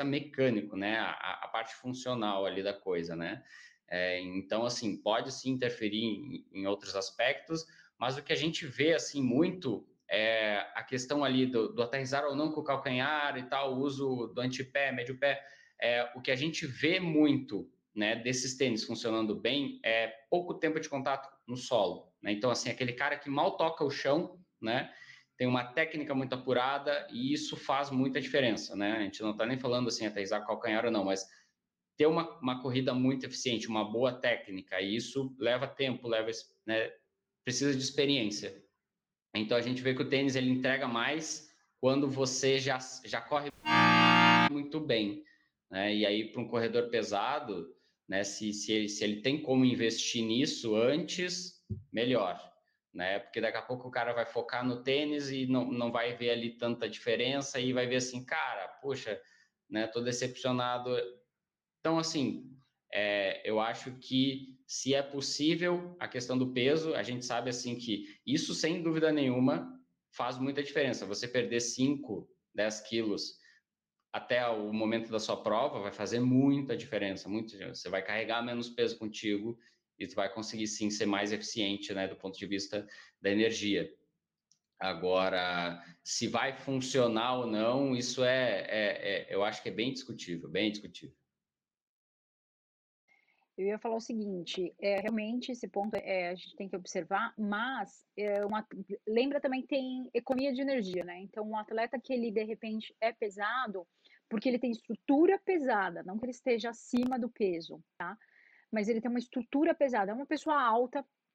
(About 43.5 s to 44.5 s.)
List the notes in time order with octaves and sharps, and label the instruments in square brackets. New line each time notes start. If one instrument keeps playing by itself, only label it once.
[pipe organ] A#2 F3 A#3 D#4 A#5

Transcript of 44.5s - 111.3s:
muito bem. Né? E aí, para um corredor pesado, né? Se, se, ele, se ele tem como investir nisso antes, melhor, né? Porque daqui a pouco o cara vai focar no tênis e não, não vai ver ali tanta diferença e vai ver assim, cara, poxa, né? Tô decepcionado. Então, assim, é, eu acho que se é possível a questão do peso, a gente sabe assim que isso, sem dúvida nenhuma, faz muita diferença. Você perder 5, 10 quilos até o momento da sua prova vai fazer muita diferença, muito, você vai carregar menos peso contigo e tu vai conseguir sim ser mais eficiente, né, do ponto de vista da energia. Agora, se vai funcionar ou não, isso é, é, é eu acho que é bem discutível, bem discutível. Eu ia falar o seguinte, é, realmente esse ponto é, a gente tem que observar, mas é uma, lembra também que tem economia de energia, né? Então, um atleta que ele de repente é pesado, porque ele tem estrutura pesada, não que ele esteja acima do peso, tá? Mas ele tem uma estrutura pesada, é uma pessoa alta,